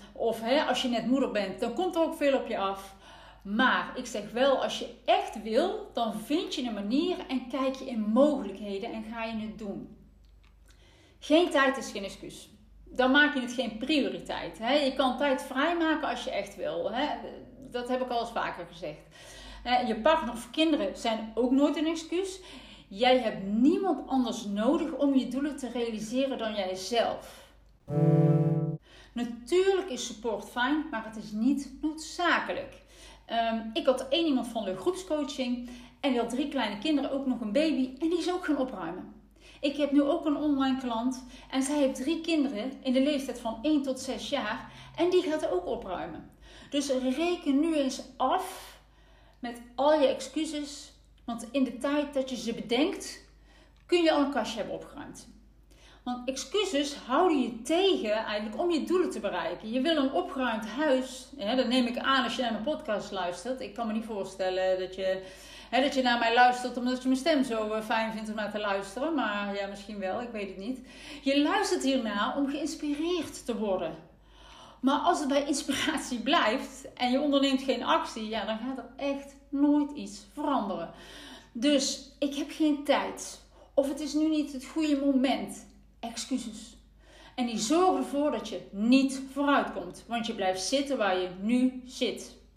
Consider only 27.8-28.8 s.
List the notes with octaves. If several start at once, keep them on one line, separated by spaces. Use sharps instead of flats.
D3 E3